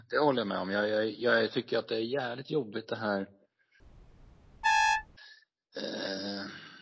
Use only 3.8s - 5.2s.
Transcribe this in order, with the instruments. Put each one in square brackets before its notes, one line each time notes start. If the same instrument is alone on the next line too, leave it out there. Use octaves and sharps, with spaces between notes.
[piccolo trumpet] G#5 [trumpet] A5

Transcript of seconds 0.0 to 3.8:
Det håller jag med om. Jag, jag, jag tycker att det är jävligt jobbigt det här,